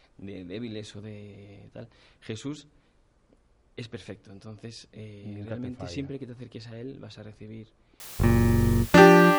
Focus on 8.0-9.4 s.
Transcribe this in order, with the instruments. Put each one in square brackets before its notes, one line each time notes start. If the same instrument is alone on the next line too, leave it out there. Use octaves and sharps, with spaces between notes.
[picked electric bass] F#1 A#2
[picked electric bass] F3 [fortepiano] D4 G4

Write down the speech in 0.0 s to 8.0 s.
de débiles o de tal, Jesús es perfecto. Entonces, eh, realmente siempre que te acerques a Él vas a recibir